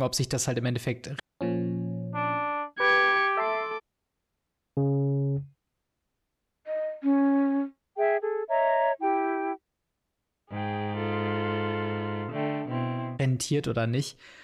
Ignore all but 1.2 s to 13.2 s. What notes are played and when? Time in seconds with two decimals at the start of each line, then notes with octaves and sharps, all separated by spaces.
1.41 A#2 F3 C#4
2.15 D4
2.80 G4 B4 G#6 C#7
3.37 A4 E5 A5 C6 D6
4.77 C#3
6.67 D#5
7.03 C#4
7.97 G#4 E5 G5
8.20 G#4 A4
8.49 C#5 D#5 E5 A#5
8.99 E4 G4 G5
10.51 G#2 G#4 G5
10.96 F4 A4
12.32 D3 A3 G5
12.68 B2 C4 E4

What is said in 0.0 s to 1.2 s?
ob sich das halt im Endeffekt